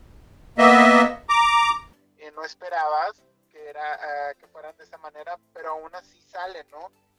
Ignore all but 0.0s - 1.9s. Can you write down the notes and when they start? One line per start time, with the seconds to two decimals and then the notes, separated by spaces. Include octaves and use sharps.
0.58 A#3 B3 D#5 E5
1.29 A#5 D6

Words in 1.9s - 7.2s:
eh, no esperabas que, era, eh, que fueran de esa manera, pero aún así salen, ¿no?